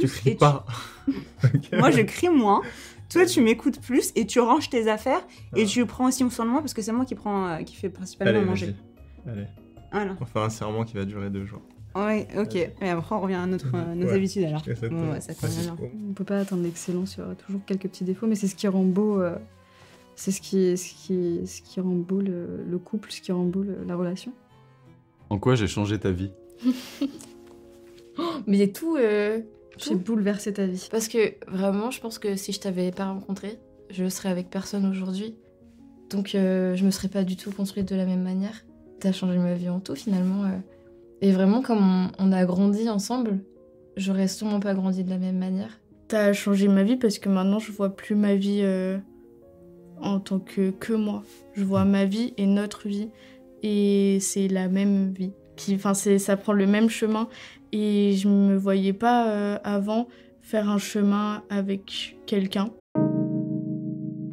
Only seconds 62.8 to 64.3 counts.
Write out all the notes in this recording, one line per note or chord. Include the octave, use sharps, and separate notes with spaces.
C#3 E3 G3 A3 D#4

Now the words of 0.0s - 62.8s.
Tu cries et pas. Moi, je crie moins. Toi, tu m'écoutes plus et tu ranges tes affaires et Ah. tu prends aussi soin de moi parce que c'est moi qui prends, euh, qui fait principalement Allez, manger. Allez. Voilà. On fait un serment qui va durer deux jours. Ouais, ok. Et après, on revient à notre, euh, nos Ouais. habitudes alors. Bon, ouais, ça. On peut pas atteindre l'excellence, il y aura toujours quelques petits défauts, mais c'est ce qui rend beau. euh, c'est ce qui, ce, qui, ce qui rend beau le, le couple, ce qui rend beau le- la relation. En quoi j'ai changé ta vie Mais il y a tout. euh, J'ai bouleversé ta vie. Parce que vraiment, je pense que si je t'avais pas rencontré, je serais avec personne aujourd'hui. Donc euh, je me serais pas du tout construite de la même manière. T'as changé ma vie en tout finalement. euh. Et vraiment, comme on, on a grandi ensemble, j'aurais sûrement pas grandi de la même manière. T'as changé ma vie parce que maintenant je vois plus ma vie euh, en tant que que moi. Je vois ma vie et notre vie et c'est la même vie. Qui, enfin, ça prend le même chemin et je me voyais pas euh, avant faire un chemin avec quelqu'un.